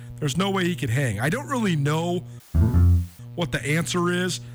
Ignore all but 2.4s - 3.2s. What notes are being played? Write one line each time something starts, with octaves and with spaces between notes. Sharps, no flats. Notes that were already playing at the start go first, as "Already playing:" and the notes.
E2
A2
B2
F2